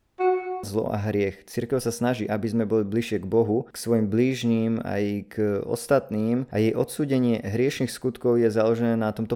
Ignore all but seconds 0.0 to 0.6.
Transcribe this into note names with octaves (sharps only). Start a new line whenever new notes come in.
F#4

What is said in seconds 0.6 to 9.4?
zlo a hriech. Církev sa snaží, aby sme boli bližšie k Bohu, k svojim blížnym aj k ostatným a jej odsúdenie hriešných skutkov je založené na tomto